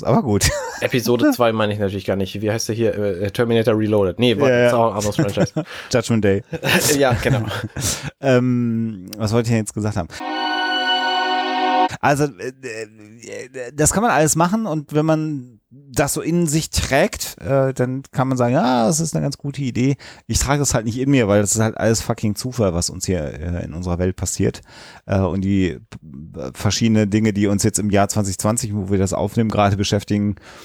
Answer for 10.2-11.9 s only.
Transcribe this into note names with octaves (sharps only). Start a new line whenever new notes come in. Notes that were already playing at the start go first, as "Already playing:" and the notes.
Already playing: C4 D#4 F#4
F#6
C4 D#4 F#4